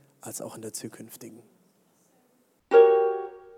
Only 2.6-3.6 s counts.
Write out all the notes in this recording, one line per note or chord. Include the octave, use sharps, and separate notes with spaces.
F#4 G4 A#4 C#5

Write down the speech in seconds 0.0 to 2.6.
als auch in der zukünftigen.